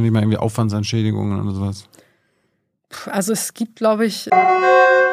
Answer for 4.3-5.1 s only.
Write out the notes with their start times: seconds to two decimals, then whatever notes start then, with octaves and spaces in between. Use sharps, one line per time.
4.32 F#4 F#5
4.47 F#4
4.62 C5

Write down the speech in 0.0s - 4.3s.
nicht mal irgendwie Aufwandsentschädigungen oder sowas? Also es gibt, glaube ich,